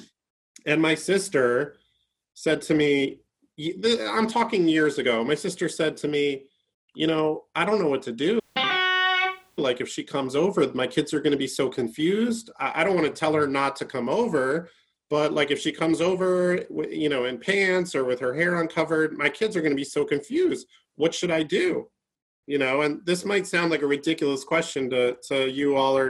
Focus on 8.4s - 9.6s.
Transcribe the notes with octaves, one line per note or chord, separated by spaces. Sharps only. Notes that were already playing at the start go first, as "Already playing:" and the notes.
C4
G4
F#4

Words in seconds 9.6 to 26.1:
Like, if she comes over, my kids are going to be so confused. I, I don't want to tell her not to come over, but like, if she comes over, you know, in pants or with her hair uncovered, my kids are going to be so confused. What should I do? you know and this might sound like a ridiculous question to, to you all or